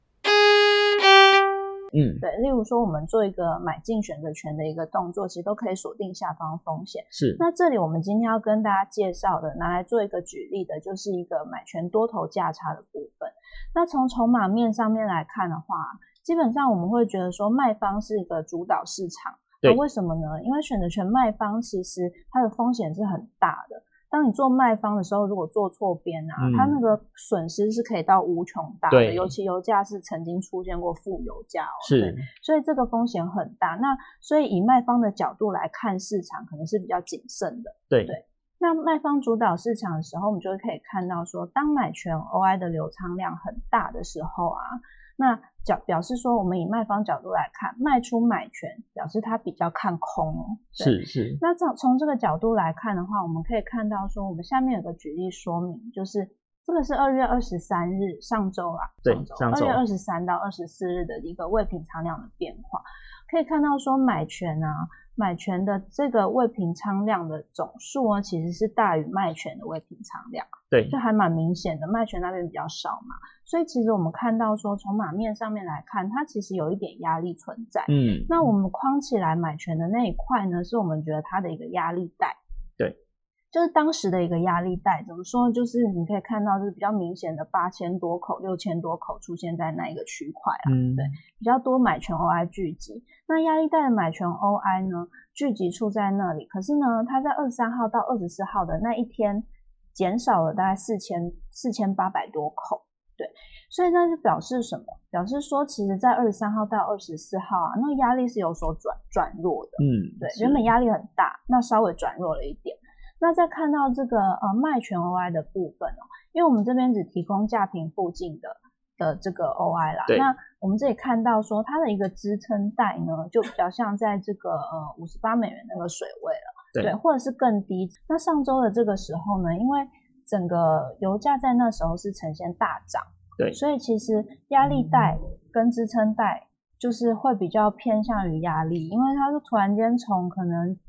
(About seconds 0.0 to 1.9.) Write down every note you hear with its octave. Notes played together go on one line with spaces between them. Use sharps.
G#4
G4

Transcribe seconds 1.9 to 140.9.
嗯，对。例如说，我们做一个买进选择权的一个动作，其实都可以锁定下方风险。是。那这里我们今天要跟大家介绍的，拿来做一个举例的，就是一个买权多头价差的部分。那从筹码面上面来看的话，基本上我们会觉得说卖方是一个主导市场，对，为什么呢？因为选择权卖方其实它的风险是很大的。当你做卖方的时候，如果做错边啊，它那个损失是可以到无穷大的。尤其油价是曾经出现过负油价哦，是，所以这个风险很大。那所以以卖方的角度来看市场，可能是比较谨慎的。对对。那卖方主导市场的时候，我们就会可以看到说，当买权 OI 的流仓量很大的时候啊。那表表示说，我们以卖方角度来看，卖出买权表示他比较看空。是是。那从从这个角度来看的话，我们可以看到说，我们下面有个举例说明，就是这个是二月二十三日上周啊，对，上周二月二十三到二十四日的一个未平仓量的变化，可以看到说买权啊。买权的这个未平仓量的总数呢，其实是大于卖权的未平仓量，对，就还蛮明显的。卖权那边比较少嘛，所以其实我们看到说，从马面上面来看，它其实有一点压力存在。嗯，那我们框起来买权的那一块呢，是我们觉得它的一个压力带。对。就是当时的一个压力带，怎么说？就是你可以看到，就是比较明显的八千多口、六千多口出现在那一个区块啊。嗯，对，比较多买权 OI 聚集。那压力带的买权 OI 呢，聚集处在那里。可是呢，它在二十三号到二十四号的那一天，减少了大概四千四千八百多口。对，所以那就表示什么？表示说，其实，在二十三号到二十四号啊，那个压力是有所转转弱的。嗯，对，原本压力很大，那稍微转弱了一点。那再看到这个呃卖权 OI 的部分哦，因为我们这边只提供价平附近的 的这个 OI 啦。那我们这里看到说它的一个支撑带呢，就比较像在这个呃五十八美元那个水位了，对，或者是更低。那上周的这个时候呢，因为整个油价在那时候是呈现大涨，对，所以其实压力带跟支撑带就是会比较偏向于压力，因为它是突然间从可能。